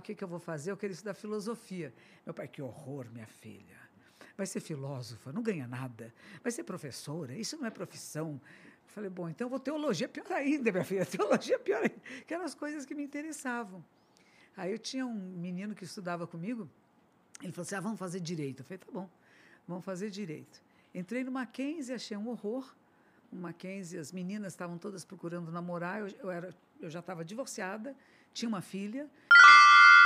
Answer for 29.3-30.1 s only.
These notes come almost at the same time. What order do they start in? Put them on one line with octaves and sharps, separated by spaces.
F6 B6 F#6 D6 C7